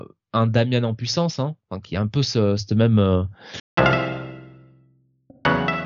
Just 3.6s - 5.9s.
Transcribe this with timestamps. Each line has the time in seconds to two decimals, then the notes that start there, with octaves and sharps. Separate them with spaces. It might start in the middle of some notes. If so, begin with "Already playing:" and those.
3.77 C2 C3 F3 G#3 E5
3.86 F5
3.93 E5
5.45 E2 C#3 F#3 B3 F#5
5.68 E5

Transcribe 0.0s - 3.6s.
un Damian en puissance, hein, qui a un peu ce, cette même